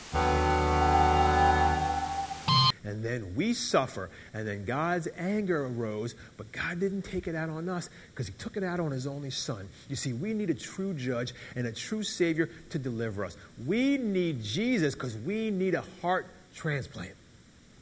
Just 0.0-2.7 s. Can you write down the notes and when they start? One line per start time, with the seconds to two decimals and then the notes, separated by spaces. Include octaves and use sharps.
0.13 D#2 D3 F#3 B3 G5
2.48 C3 E3 F3 C6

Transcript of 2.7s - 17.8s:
And then we suffer. And then God's anger arose, but God didn't take it out on us because He took it out on His only Son. You see, we need a true judge and a true Savior to deliver us. We need Jesus because we need a heart transplant.